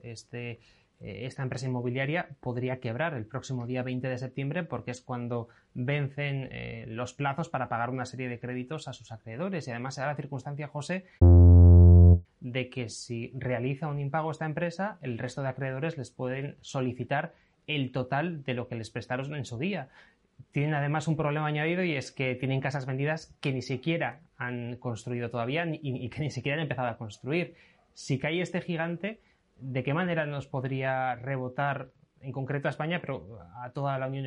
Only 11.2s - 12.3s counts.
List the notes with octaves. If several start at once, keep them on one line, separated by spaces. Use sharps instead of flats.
F2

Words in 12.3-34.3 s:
de que si realiza un impago esta empresa, el resto de acreedores les pueden solicitar el total de lo que les prestaron en su día. Tienen además un problema añadido y es que tienen casas vendidas que ni siquiera han construido todavía y que ni siquiera han empezado a construir. Si cae este gigante, ¿de qué manera nos podría rebotar en concreto a España, pero a toda la Unión